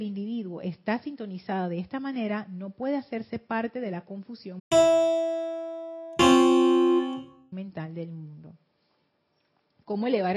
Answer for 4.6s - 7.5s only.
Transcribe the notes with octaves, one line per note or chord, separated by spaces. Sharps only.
E4
C4 C#4 F4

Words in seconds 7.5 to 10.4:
mental del mundo. ¿Cómo elevar